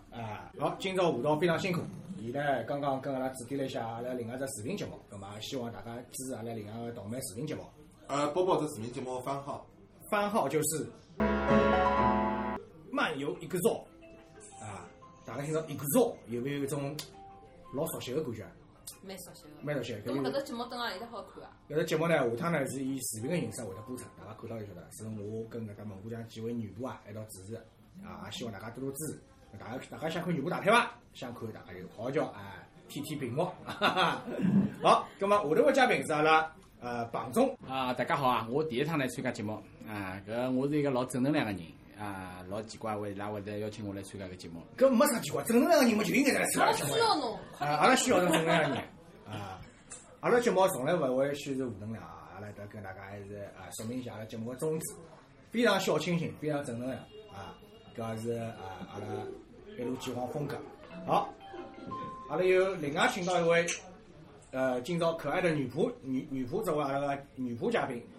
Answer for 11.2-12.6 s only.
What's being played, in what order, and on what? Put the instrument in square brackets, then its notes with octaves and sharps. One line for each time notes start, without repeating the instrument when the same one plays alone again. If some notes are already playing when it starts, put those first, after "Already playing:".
Already playing: [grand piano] C#2 C#3 A3 B4
C#2 C#3 A3 C#5
E5
F#5
B5
C#2 B2 A3 B5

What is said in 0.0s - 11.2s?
啊，好，今朝吴导非常辛苦，伊呢刚刚跟阿拉指点了一下阿拉另外一只视频节目，那么希望大家支持阿拉另外一个动漫视频节目。呃，包包这视频节目番号，番号就是